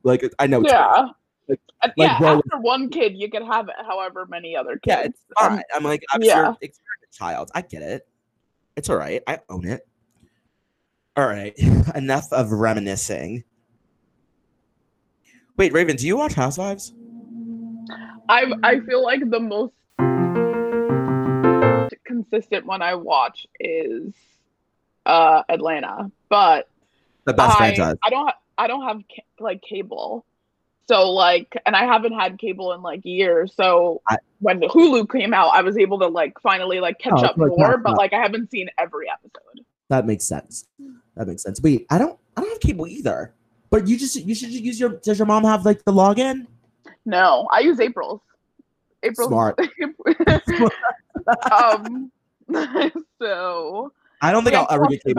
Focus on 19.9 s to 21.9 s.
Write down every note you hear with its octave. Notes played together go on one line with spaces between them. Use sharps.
C3 F4
F3
A#3
A#3
A#3
C3
C3
C3
C4 F4 A4
A#2 A4 C5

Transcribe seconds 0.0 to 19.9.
Like, I know." It's yeah. Like- like, yeah, bro- after one kid, you can have however many other kids. Yeah, it's Um, fine. I'm like, I'm yeah. sure experiment child. I get it. It's all right. I own it. All right. Enough of reminiscing. Wait, Raven, do you watch Housewives? I I feel like the most